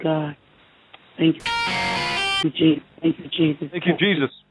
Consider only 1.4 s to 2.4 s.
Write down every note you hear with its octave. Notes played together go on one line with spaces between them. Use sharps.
A#4
F#3 A#3
F4 B4
G4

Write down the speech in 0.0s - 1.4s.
God. Thank